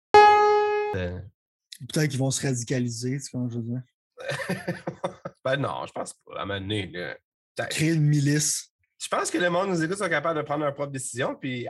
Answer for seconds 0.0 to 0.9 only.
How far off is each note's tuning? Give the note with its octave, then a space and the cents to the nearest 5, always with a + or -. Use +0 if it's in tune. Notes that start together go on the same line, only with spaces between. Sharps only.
G#4 +10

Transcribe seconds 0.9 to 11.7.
euh. Peut-être qu'ils vont se radicaliser, tu comment je veux dire. ben non, je pense pas. À un moment donné, là. Putain, Créer une milice. Je pense que le monde nous écoute sont capables de prendre leur propre décision, puis